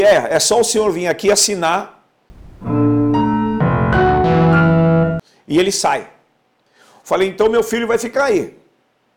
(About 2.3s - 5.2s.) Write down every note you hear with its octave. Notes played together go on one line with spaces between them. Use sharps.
A#2 D3
A3 A#5
F1 A#1 A3
D2 F#4 F#6
F#1 E3
F6